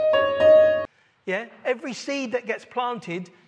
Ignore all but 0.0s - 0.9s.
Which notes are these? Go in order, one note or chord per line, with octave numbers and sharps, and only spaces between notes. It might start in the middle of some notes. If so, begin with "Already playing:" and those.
Already playing: D#5
C#5
D#5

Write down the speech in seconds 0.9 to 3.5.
Yeah? Every seed that gets planted